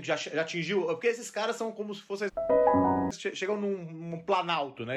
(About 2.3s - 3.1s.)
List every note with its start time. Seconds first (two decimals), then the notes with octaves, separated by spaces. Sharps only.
2.37 E5
2.49 C#4 B4 D#5
2.67 G#5 B5
2.73 F#2
2.84 F#5 A#5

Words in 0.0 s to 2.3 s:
em que já, já atingiu. Porque esses caras são como se fossem.